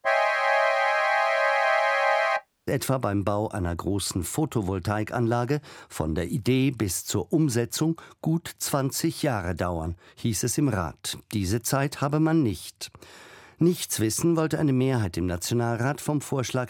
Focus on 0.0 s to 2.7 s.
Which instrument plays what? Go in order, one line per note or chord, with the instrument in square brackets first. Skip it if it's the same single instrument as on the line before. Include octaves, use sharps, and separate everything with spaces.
[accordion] C#5 D#5 E5 G5 G#5 C6